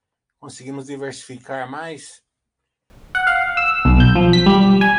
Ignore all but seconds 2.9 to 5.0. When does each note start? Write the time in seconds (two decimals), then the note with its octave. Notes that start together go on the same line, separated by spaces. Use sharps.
3.15 F#5
3.27 F5
3.57 E6
3.85 B1
4.00 G6
4.16 F3
4.33 B6
4.46 G3
4.81 G#5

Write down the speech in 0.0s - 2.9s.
conseguimos diversificar mais?